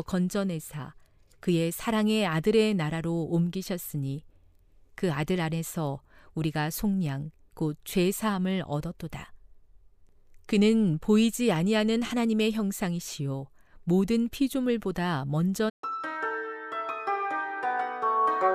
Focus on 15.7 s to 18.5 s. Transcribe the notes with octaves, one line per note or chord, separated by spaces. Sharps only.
E6
D#4
A4
E5
D#6
G4
D#4
B3
F#5
A3
D#4
F#3